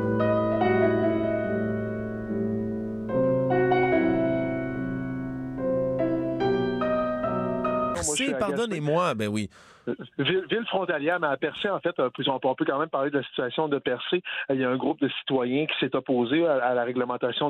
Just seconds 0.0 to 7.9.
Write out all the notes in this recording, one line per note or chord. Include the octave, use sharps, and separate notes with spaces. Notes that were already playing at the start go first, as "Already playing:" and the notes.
Already playing: A2 G3 B4 B5
D#5 D#6
E5
A2 G3 F#4 F#5
E4 E5
E4 E5
D#5
A2 G3
A2 G3
C3 F#3 C5
F#4 F#5
F#4 F#5
F#5
C3 F#3 E4 E5
C3 F#3
C3 F#3 C5
E4 E5
B2 F#3 G4 G5
D#5 D#6
B2 F#3 E5 E6
D#5 D#6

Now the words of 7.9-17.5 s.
Percé, pardonnez-moi. Ben oui. Ville, ville frontalière, mais à Percé, en fait, euh, on peut quand même parler de la situation de Percé. Euh, Il y a un groupe de citoyens qui s'est opposé à, à la réglementation